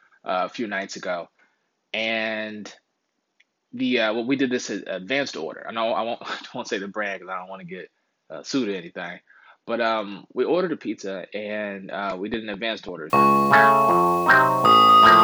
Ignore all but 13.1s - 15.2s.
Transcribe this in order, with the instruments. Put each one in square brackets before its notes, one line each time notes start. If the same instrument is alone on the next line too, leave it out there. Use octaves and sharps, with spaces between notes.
[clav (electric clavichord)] C#2 [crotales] C#6
[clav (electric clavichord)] C#3 A3 C#4 A4
F2
C3 F#3 C4 D#4
[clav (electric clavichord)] A1 [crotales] D#6
[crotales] D#6
[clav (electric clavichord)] A2 F3 A#3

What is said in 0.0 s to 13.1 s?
uh, a few nights ago, and the uh, well, we did this advanced order. I know I won't I won't say the brand because I don't want to get uh, sued or anything, but um, we ordered a pizza and uh, we did an advanced order.